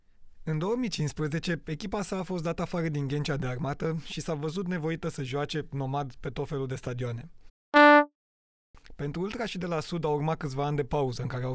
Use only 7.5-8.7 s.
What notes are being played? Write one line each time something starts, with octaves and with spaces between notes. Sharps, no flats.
D4